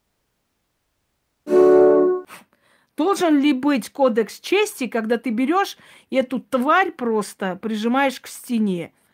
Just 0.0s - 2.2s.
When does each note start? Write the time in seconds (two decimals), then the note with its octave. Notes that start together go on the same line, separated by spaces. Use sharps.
1.49 F#3 A3 D4 F#4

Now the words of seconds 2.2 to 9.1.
должен ли быть кодекс чести, когда ты берешь эту тварь просто прижимаешь к стене?